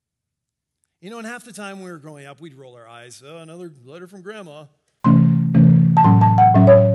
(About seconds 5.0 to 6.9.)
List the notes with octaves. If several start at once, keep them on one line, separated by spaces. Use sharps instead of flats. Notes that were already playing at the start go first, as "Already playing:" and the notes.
C3 E3 A3 C#4 C6
C3 E3 A3 C#4
A5
A2 F#3 C#4 C6
A5
F#5
A2 F#3 C#4 E5
C#5